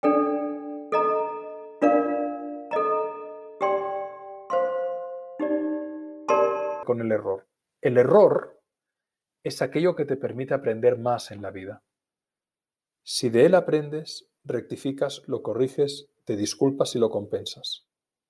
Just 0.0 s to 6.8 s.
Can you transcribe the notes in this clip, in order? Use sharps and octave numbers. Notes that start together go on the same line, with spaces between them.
D4 A4 D5 G5
A4 D#5 A#5
D4 F4 A#4 D5 F5
A4 D#5 A#5
G4 D5 G5 C6
C5 F5 C6
D#4 G4 D5
G4 A#4 D5 A5 C6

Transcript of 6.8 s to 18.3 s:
con el error. El error es aquello que te permite aprender más en la vida. Si de él aprendes, rectificas, lo corriges, te disculpas y lo compensas.